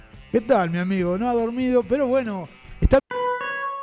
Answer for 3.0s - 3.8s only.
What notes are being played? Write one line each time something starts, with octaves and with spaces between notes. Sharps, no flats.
B4
C#5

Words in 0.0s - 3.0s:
¿Qué tal, mi amigo? No ha dormido, pero bueno, está